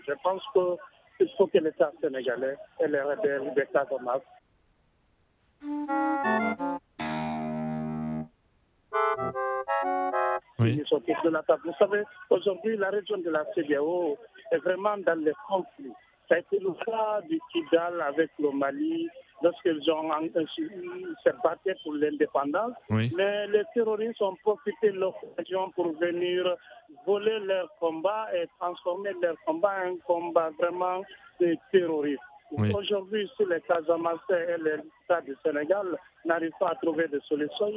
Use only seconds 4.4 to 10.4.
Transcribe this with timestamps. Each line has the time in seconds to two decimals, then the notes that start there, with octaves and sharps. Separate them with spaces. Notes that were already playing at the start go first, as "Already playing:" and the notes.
5.62 D4
5.88 C#4 D#4
6.24 C3 A3 F#4 A5
6.39 G2 F5
6.58 F3 C#4
7.00 D#2
8.94 G#4 A4 E5 C6 D6 F#6
9.17 F2 B2 G4 E5
9.35 G4 C5
9.68 C#5 E5 G#5 A#5
9.84 C#4 F#4 F#5
10.13 F#4 C5 D#5 E5 G#5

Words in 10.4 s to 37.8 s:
oui. de la table. Vous savez, aujourd'hui, la région de la CDAO est vraiment dans les conflits. Ça a été le cas du Kidal avec le Mali, lorsqu'ils ont se battu pour l'indépendance. Mais les terroristes ont profité de l'occasion pour venir voler leur combat et transformer leur combat en combat vraiment de terroristes. Aujourd'hui, si les Casamassés et l'État du Sénégal n'arrivent pas à trouver de solution, il